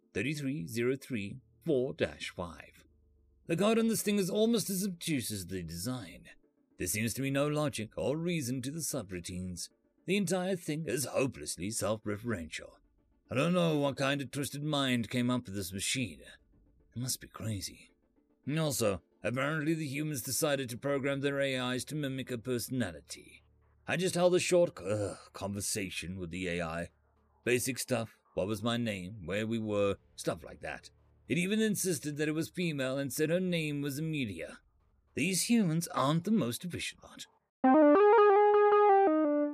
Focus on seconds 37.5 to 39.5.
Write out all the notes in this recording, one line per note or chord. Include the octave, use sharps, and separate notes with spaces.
C4
D#4
D4
G4
G#4
A#4
G#4
G4
G#4
G#4
G#4
G4
D#4
D4